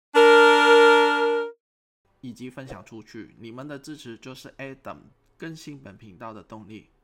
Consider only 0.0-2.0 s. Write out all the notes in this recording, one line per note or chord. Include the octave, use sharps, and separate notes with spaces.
D4 A#4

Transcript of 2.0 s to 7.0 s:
以及分享出去，你们的支持就是 Adam 更新本频道的动力。